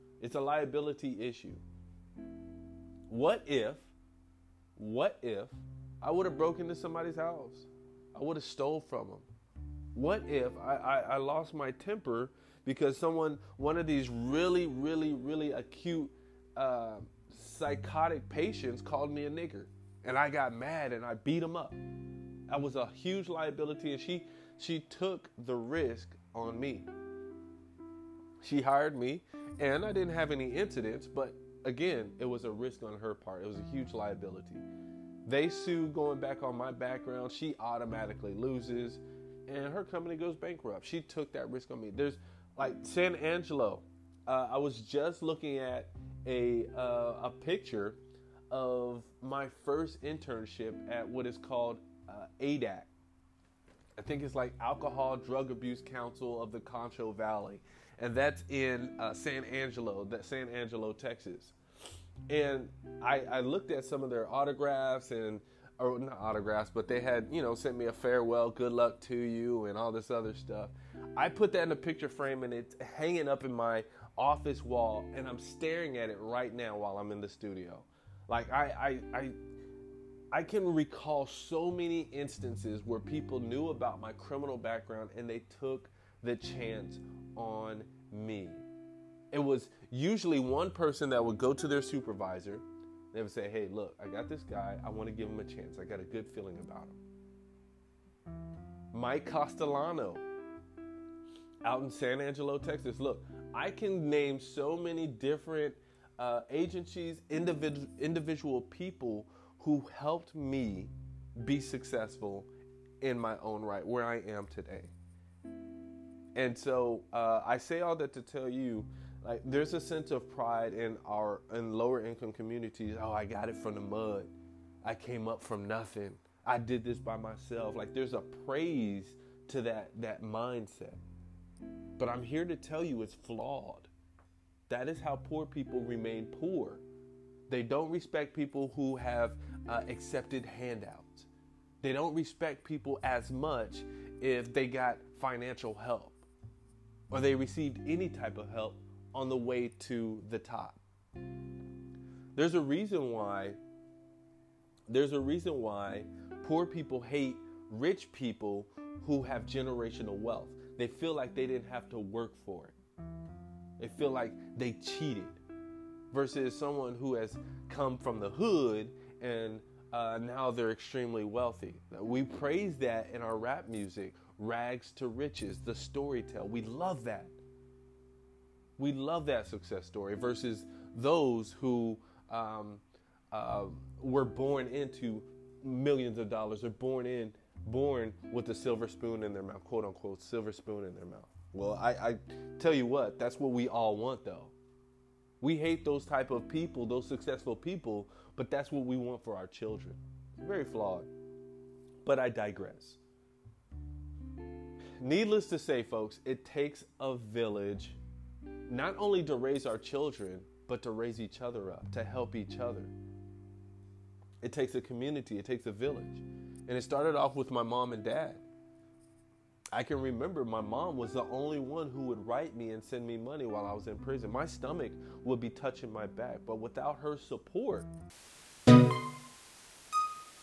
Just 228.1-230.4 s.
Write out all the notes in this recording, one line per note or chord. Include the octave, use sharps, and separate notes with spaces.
B2 D3 B3 B4 D#5 D#6
C6
D#6